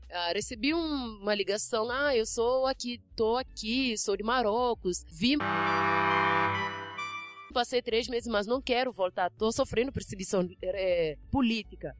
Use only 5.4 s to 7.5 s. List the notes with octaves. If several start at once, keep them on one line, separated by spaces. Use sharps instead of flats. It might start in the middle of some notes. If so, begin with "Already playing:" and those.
Already playing: G2 E3 G3
D6
C6
B5
D6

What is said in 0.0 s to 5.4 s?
Ah, recebi um, uma ligação, ah, eu sou aqui, tô aqui, sou de Marrocos, vim